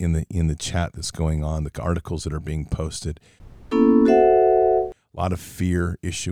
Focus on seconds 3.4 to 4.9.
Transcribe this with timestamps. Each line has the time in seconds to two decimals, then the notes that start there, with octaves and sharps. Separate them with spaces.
3.71 A#3 B3 C#4 E4 A4
4.05 F#4 A4 C5 E5 F#5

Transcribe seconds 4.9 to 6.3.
A lot of fear issue